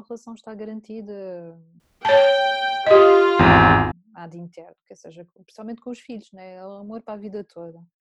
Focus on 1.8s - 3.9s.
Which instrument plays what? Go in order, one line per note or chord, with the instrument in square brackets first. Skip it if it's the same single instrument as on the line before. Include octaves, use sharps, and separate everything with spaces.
[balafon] C#5 A5 [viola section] G5
[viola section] F4 [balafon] G4 D#5
[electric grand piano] G#1 E2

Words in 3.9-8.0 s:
ad interno, que seja, principalmente com os filhos, né? é o amor para a vida toda.